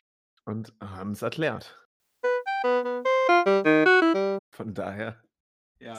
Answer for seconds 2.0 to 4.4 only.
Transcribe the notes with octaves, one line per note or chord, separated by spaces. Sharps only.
B4
G5
B3
B3
C5
F4
G3
D#3
F#4
E4
G3